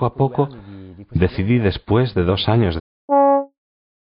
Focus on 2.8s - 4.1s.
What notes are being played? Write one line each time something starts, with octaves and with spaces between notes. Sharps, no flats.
C#4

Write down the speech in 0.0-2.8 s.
a poco decidí, después de dos años de